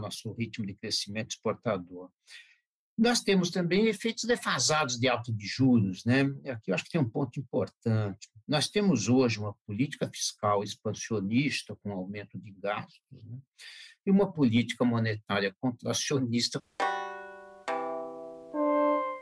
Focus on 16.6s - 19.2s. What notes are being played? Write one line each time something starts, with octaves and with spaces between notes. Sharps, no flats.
G3 F#4
C3 E3
D4 C5